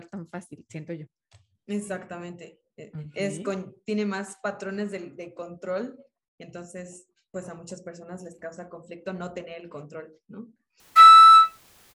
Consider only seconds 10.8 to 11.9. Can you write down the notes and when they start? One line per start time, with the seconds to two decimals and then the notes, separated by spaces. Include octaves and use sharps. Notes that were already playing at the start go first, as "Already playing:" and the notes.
10.96 E6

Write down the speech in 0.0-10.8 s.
tan fácil, siento yo. Exactamente. E, es tiene más patrones de, control, entonces pues a muchas personas les causa conflicto no tener el control, ¿no?